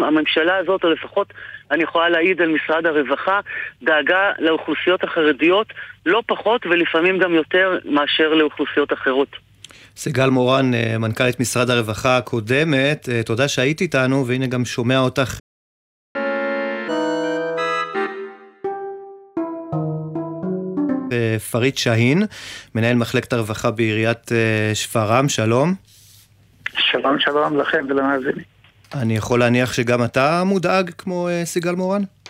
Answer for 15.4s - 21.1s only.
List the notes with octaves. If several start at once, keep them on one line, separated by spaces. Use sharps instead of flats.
A3 A#3 C#4 F4
E3 D#4 F#6
G5
G#4 B5 D#6 E6
A3 D#4 F4 G4
G4
E4
D#3
E4
F#3
D4
C4